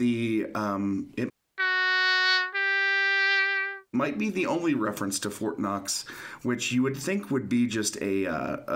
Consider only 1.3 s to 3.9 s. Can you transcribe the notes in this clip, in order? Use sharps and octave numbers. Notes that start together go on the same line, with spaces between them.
F#4
G4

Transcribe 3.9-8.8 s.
might be the only reference to Fort Knox, which you would think would be just a uh,